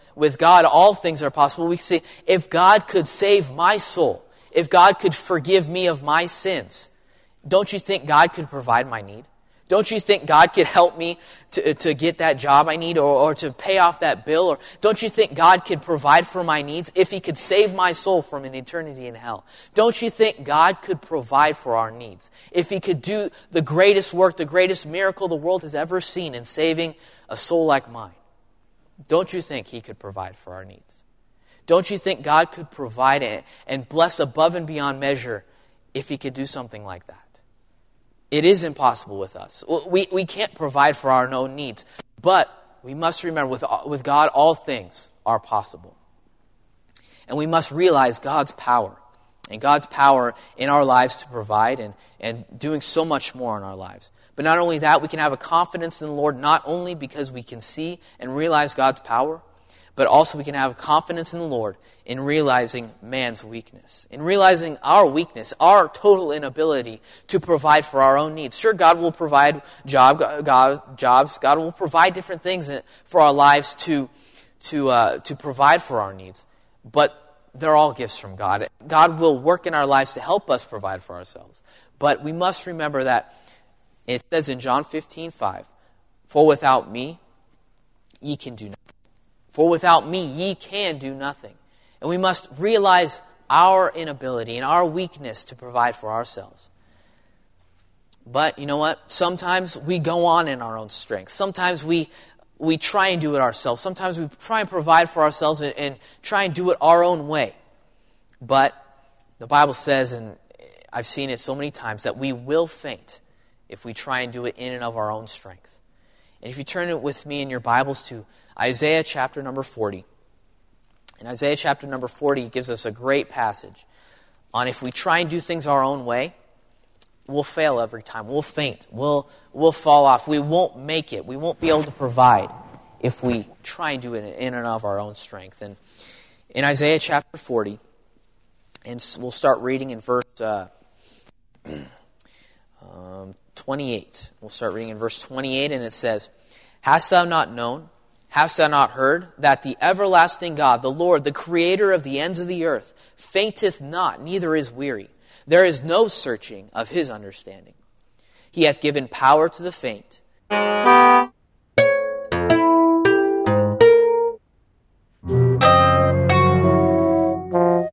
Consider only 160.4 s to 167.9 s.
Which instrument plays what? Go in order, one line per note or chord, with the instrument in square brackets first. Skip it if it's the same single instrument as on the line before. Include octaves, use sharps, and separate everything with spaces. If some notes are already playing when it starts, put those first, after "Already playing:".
[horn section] G#2 F#3 G#3
[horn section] A3 G4 [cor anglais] B3
[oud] C#5
F2
E4
G4
G#2
A#4
[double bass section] F2 B2 [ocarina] G4
[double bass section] F#2 C#3 F3 [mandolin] C4 D5 D#5 [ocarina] C5
[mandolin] F#4
[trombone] E4 [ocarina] C#5
[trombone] F3 [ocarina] D#5